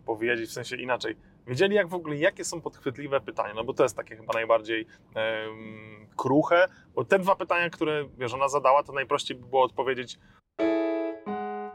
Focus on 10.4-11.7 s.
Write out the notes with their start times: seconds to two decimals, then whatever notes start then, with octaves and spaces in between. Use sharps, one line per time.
10.59 E4 G#4 A4 C#5 E5
11.26 G#3 F#5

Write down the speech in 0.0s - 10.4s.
powiedzieć, w sensie inaczej, wiedzieli jak w ogóle, jakie są podchwytliwe pytania, no bo to jest takie chyba najbardziej kruche, bo te dwa pytania, które wiesz, ona zadała, to najprościej by było odpowiedzieć,